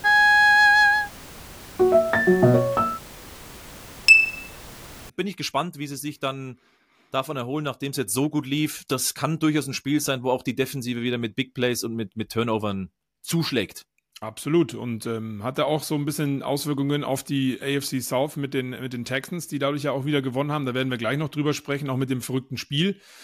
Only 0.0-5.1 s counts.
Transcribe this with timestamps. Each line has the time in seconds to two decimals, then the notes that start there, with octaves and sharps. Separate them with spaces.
0.05 G#5
1.79 F#4
1.92 E5
2.13 A6
2.27 F#3
2.42 B2
2.54 C#5
2.77 E6
4.08 E7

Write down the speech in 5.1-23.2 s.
Bin ich gespannt, wie sie sich dann davon erholen, nachdem es jetzt so gut lief. Das kann durchaus ein Spiel sein, wo auch die Defensive wieder mit Big Plays und mit, mit Turnovern zuschlägt. Absolut und ähm, hatte auch so ein bisschen Auswirkungen auf die AFC South mit den mit den Texans, die dadurch ja auch wieder gewonnen haben. Da werden wir gleich noch drüber sprechen, auch mit dem verrückten Spiel